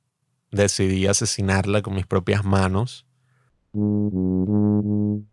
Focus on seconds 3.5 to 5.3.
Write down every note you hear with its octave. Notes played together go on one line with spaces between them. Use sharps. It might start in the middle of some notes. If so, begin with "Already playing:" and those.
G#2
F#2
G#2
G#2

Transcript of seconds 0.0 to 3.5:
Decidí asesinarla con mis propias manos